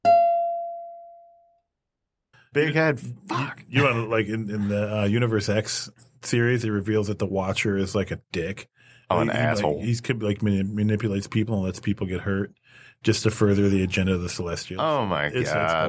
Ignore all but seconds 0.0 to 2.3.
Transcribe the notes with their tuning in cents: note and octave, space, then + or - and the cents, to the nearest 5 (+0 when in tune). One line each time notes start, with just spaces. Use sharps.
F5 -35